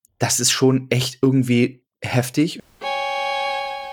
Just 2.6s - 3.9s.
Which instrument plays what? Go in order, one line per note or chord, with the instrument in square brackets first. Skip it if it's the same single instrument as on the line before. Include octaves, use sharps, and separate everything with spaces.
[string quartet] C#5 G5 G#5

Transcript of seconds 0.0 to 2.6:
das ist schon echt irgendwie heftig.